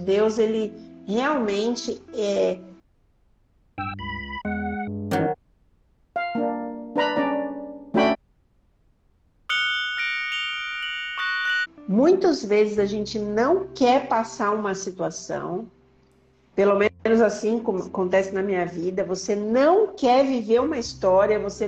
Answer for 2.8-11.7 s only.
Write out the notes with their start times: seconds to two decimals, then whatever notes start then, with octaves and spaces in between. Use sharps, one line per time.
3.78 D1 G2 G5 E6
3.99 C#2 B5
4.45 E2 G#3 F#5
4.87 G2
5.11 D#3 E3 F#3 C#4 D#4
6.16 F5
6.35 A#3 D4
6.96 D4 B4 A#5 B5
7.16 C#4 D4 D5 A#5
7.94 A3 C#4 D4 F#4 G5 B5
9.49 D#6 F6 F#6 C#7 F7 G7
9.97 F6 A#6 D7
10.32 F7 G7
10.83 F#7
11.18 C#6 D#6 F#6 A#6
11.45 F#6 A#6 F#7